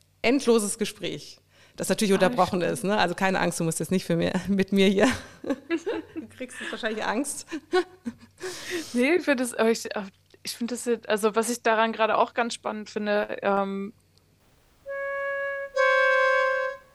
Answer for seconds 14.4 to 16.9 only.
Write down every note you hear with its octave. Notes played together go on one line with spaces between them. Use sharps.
C#5
C5 C#5